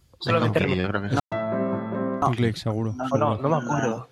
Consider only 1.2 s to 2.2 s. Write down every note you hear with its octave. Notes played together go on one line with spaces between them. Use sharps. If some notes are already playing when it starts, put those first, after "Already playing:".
A2 E5
G3 C4
A2
G3 C4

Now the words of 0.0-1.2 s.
Solamente Sí, yo renuncia. creo que Es sí.